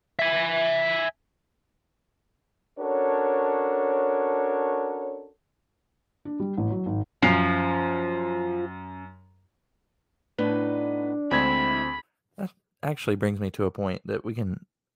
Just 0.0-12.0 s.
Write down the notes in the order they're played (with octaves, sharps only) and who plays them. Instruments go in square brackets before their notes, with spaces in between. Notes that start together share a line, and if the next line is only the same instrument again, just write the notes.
[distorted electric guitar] E5 G#5
[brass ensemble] C#4 D4 F#4 A4 A#4 C#5
[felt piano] D4
G3
A1
F#3
G#1
[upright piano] F#2 [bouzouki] F3
[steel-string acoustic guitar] A2 B3 D#4 [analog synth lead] D4 [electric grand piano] B4
[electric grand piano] D2 C4 G#6 [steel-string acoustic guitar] G#3 E4 [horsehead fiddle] B5